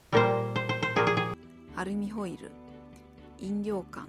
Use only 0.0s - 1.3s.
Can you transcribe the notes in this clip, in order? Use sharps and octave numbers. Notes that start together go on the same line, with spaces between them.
A#2 G3 A#3 C5
C5
C5
C5
A#2 F3 A#3 G#4
G#4
G#4